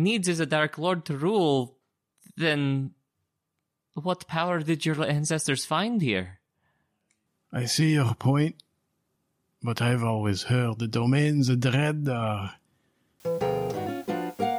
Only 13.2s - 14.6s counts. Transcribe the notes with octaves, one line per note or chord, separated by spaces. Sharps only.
E3
D2 B2 F3 G#4 A#4 G5
G2 D#3 D4 D#4 F#4
C#4 F4
F3 D4 F4 F#4 B4
A#3 A#4 D#5 F5 F#5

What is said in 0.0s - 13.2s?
needs is a Dark Lord to rule, then what power did your ancestors find here? I see your point, but I've always heard the domains of dread are,